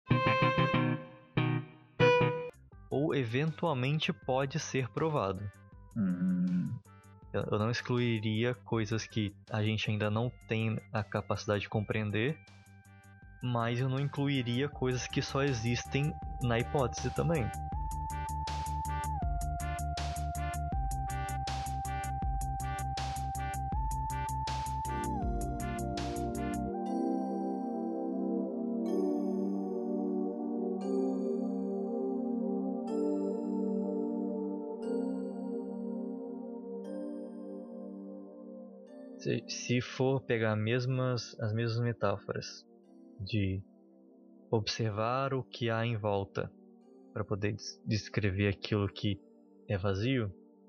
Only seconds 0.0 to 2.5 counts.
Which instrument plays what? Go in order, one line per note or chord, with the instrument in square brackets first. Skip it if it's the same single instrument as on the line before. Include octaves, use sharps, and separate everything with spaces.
[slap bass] B2 D#3 [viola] C5
[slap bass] A2 C3
B2 D#3
C3 E3
B2 D#3
B2 D#3
[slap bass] B2 D#3 [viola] B4
[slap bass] B2 D#3